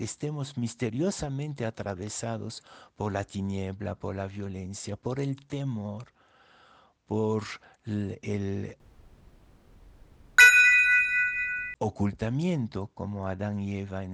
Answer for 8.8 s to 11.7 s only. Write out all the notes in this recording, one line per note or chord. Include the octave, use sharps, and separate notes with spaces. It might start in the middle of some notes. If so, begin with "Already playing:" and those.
F#6 B6 D#7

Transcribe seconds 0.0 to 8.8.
estemos misteriosamente atravesados por la tiniebla, por la violencia, por el temor, por el